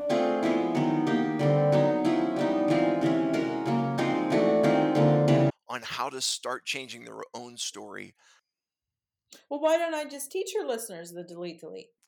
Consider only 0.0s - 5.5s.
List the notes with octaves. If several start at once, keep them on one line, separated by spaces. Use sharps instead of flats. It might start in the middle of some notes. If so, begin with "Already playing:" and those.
Already playing: D4
A3 C4 F4 G#4
F3 G#3 B3 E4
D#3 F#3 B3
A#3 D#4 G4
D3 G3 C4
F#3 B3 D#4
F3 G#3 C#4 E4
G3 B3 D#4
E3 G#3 C4 F4
C3 E3 G#3 C#4
G#3 C#4 F#4 A#4
C#3 F#3 A#3
F3 G#3 C4 D#4
E3 A3 D4 F#4
D#3 G#3 C4 F4
D3 F3 A#3
C#3 E3 G3 B3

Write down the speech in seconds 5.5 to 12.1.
on how to start changing their own story? Well, why don't I just teach your listeners the delete delete?